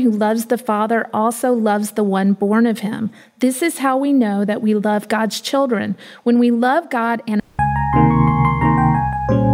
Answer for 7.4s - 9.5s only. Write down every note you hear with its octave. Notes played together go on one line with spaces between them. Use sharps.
C#2 G#5
A#5
C3 D#3 A#3 C6
C#6
C#2 C6
C6
C3 D#3 A#3 A#5
G5
C2 G#5
G#5
A#2 G3 C#4 C5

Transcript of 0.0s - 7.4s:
who loves the Father also loves the one born of him. This is how we know that we love God's children, when we love God and